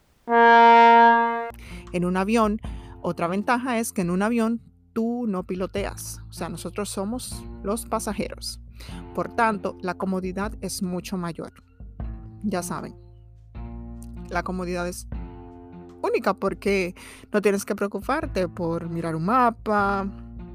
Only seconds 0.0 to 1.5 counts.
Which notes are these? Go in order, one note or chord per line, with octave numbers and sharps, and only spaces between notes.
A#3